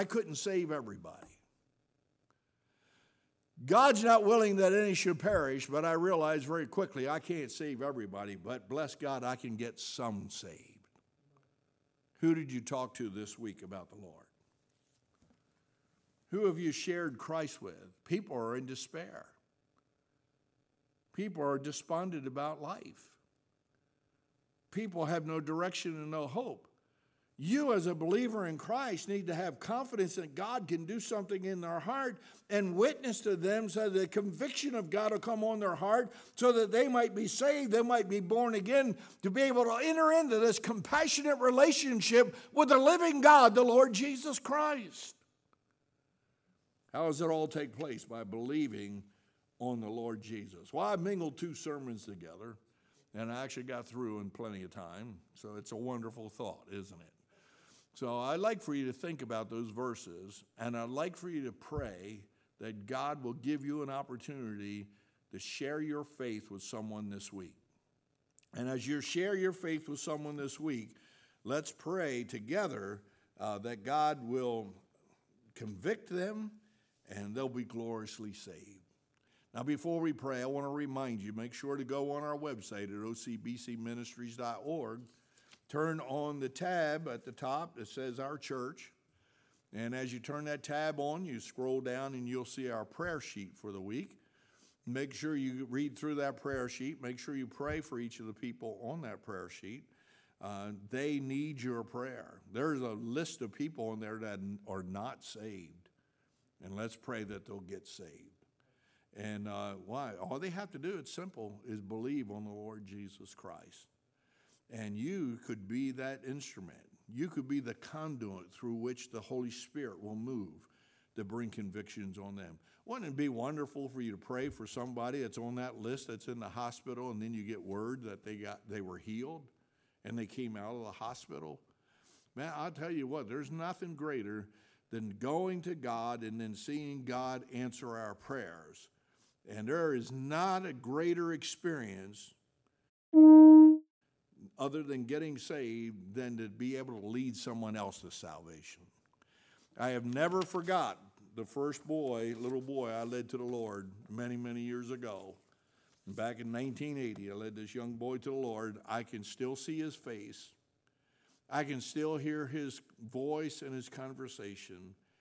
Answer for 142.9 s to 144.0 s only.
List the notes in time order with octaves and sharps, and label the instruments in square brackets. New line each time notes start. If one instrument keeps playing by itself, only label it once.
[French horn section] D#4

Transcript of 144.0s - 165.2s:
other than getting saved than to be able to lead someone else to salvation. I have never forgot the first boy, little boy, I led to the Lord many, many years ago. Back in 1980, I led this young boy to the Lord. I can still see his face. I can still hear his voice and his conversation.